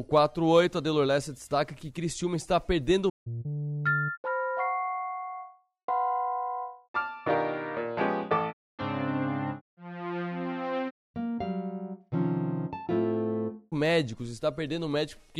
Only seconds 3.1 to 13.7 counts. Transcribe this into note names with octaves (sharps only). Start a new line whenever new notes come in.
A#2
D3
F6 A6
C5 A5 B5 F6 A#6
F5 F#5 C#6 C7
B4 F5 F#5 B5 C6
A5 D6 F6
B2 D#3 D4 F4 G4 A#4
A#2
F3 G#3 B3 C#4 G4
A1 A4 D6
G#2 C#3 C4 D4
F3
C4
A#3
F#3 G3 F5
C3 D#3 F3 C#4
A5
A2 A3 C4 E4 F4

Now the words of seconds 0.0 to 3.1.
48, a Delor Lessa destaca que Criciúma está perdendo